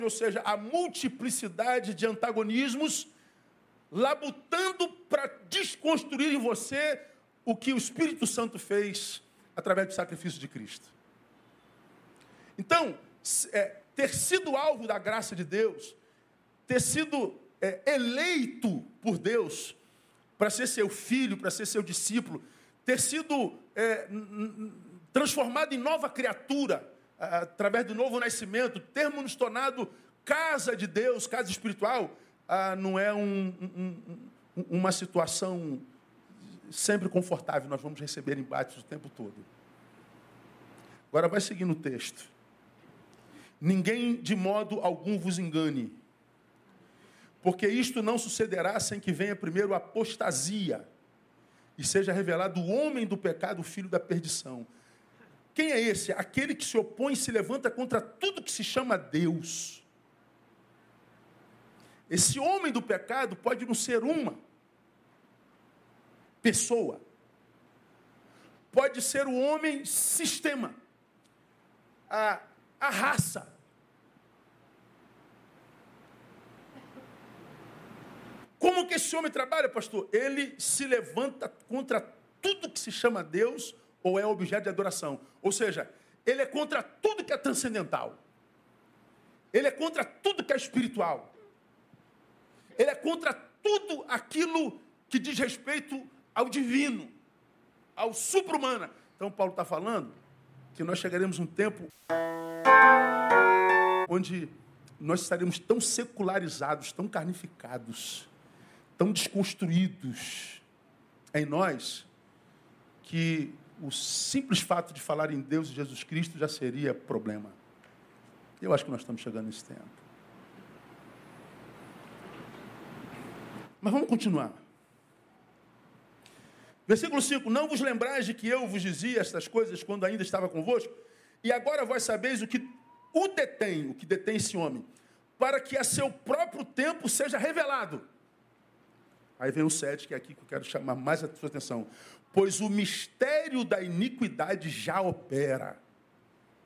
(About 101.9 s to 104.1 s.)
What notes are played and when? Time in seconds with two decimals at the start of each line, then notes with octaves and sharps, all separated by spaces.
102.10 E3
102.65 C4 A4 C5 F#5
102.82 B3
103.30 F#3 A#4
103.69 A5